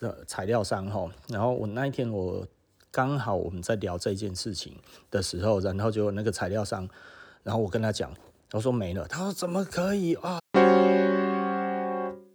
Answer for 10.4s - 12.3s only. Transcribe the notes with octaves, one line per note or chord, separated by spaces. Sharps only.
G3 C#4 F#4 C5 C#5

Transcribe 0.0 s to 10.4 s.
材料商哈，然后我那一天我刚好我们在聊这件事情的时候，然后就那个材料商，然后我跟他讲。我说没了，他说怎么可以啊？